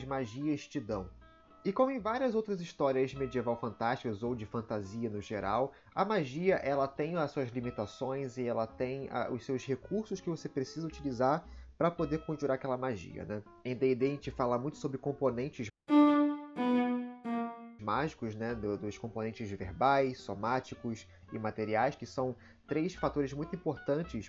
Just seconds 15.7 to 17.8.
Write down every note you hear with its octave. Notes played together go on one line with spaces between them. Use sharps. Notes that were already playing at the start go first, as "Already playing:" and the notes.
D4
B3
A#3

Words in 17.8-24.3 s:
mágicos, né? dos componentes verbais, somáticos e materiais, que são três fatores muito importantes